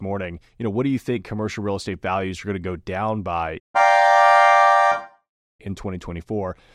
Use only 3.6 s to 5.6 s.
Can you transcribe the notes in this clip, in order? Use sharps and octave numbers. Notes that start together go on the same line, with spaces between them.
D5 F5 G5 A#5 C6 D6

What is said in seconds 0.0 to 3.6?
morning. You know, what do you think commercial real estate values are going to go down by